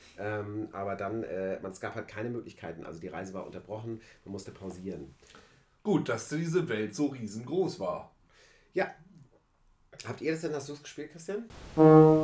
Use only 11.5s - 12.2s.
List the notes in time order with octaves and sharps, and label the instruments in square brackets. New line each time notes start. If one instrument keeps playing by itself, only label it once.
[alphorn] D#3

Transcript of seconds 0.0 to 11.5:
Ähm, aber dann, äh, man, es gab halt keine Möglichkeiten. Also die Reise war unterbrochen, man musste pausieren. Gut, dass diese Welt so riesengroß war. Ja. Habt ihr das denn, hast du es gespielt, Christian?